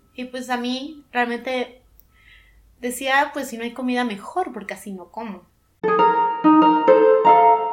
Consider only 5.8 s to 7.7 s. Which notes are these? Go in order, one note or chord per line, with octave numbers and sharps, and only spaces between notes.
G#4 A4
A#4
D#4
A#4
A4 C5
A4 F5 A#5